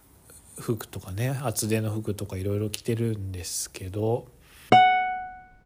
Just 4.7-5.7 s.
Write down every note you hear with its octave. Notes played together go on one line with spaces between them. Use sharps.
F#5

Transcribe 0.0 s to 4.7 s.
服とかね厚手の服とかいろいろ着てるんですけど